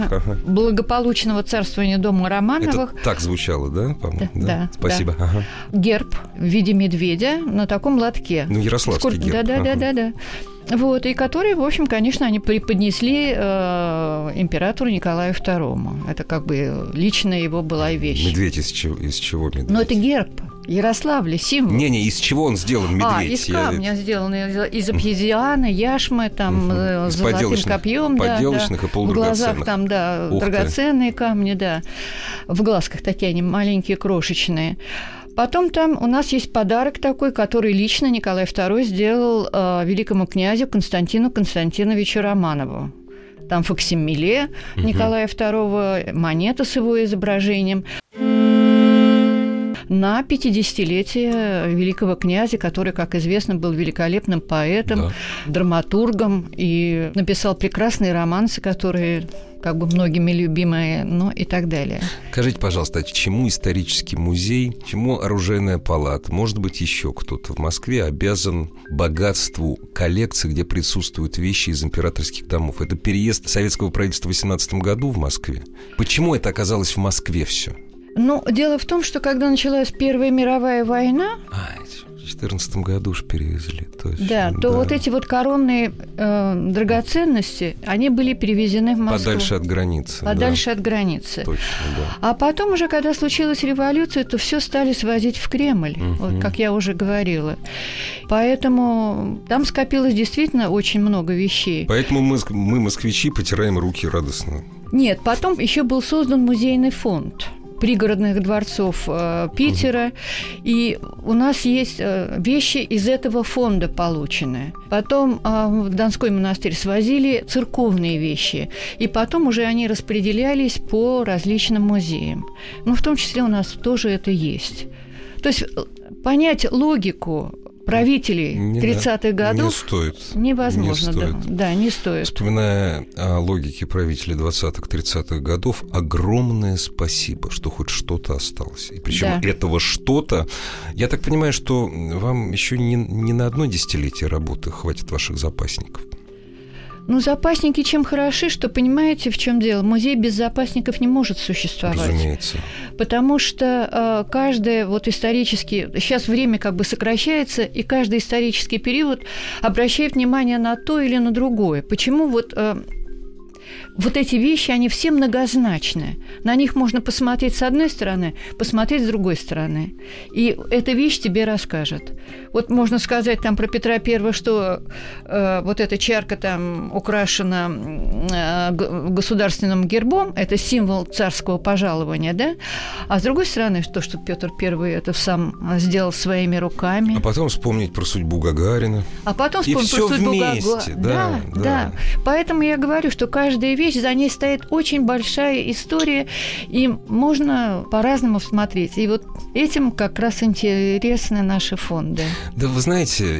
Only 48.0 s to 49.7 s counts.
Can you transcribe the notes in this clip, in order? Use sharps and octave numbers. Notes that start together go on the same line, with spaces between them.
A3 C4